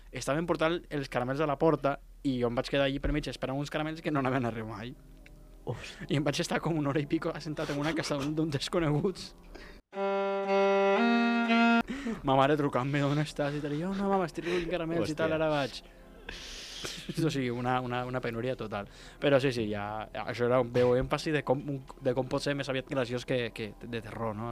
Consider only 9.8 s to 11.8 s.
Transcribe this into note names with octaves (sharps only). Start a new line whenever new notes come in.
G3
G3
A#3
A#3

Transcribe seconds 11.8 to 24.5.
Ma mare trucant-me d'on estàs i tal. I jo, no, mama, estic caramels i tal, Hòstia. ara vaig. o sigui, una, una, una penúria total. Però sí, sí, ja, això era un veu èmfasi de com, un- de com pot ser més aviat graciós que, que de terror, no?